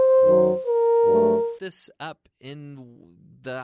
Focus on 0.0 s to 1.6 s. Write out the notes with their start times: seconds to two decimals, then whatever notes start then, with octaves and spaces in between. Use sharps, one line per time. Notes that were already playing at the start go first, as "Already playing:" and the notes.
Already playing: C5
0.21 F#2 D#3 F#3
0.63 A#4
1.06 G2 F#3 A3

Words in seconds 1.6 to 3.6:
this up in the